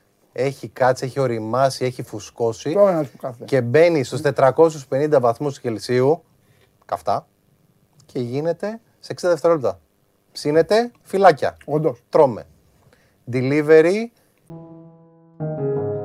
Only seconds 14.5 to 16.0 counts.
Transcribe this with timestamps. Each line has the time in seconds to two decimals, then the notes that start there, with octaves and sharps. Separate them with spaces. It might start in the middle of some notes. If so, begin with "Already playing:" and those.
Already playing: E3
15.40 D#3
15.58 C#3
15.77 G#2